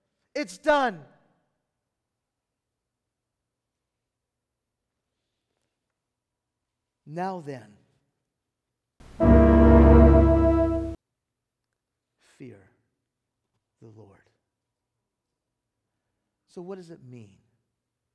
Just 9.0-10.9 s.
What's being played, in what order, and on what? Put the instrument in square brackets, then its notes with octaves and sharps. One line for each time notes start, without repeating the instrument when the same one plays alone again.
[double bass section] C#2 G2 A#3 [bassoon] E4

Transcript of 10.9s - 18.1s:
fear the Lord. So, what does it mean